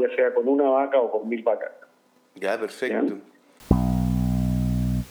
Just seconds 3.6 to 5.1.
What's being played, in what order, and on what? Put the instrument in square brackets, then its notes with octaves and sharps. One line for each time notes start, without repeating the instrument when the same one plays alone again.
[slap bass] B1